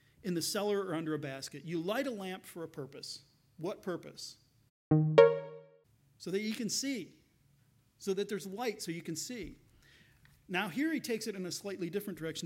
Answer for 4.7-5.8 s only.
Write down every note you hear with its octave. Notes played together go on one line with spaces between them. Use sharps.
D#3
A#4 C#5